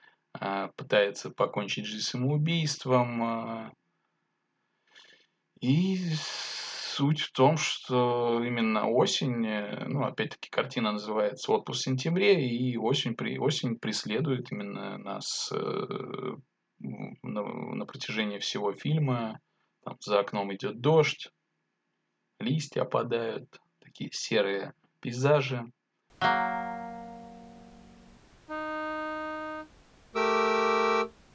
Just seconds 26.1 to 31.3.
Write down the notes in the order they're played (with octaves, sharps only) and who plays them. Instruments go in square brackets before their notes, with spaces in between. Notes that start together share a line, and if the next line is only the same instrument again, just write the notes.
[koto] F#3 A#3
[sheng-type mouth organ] D#4
A3 G4 A#4 D6 E6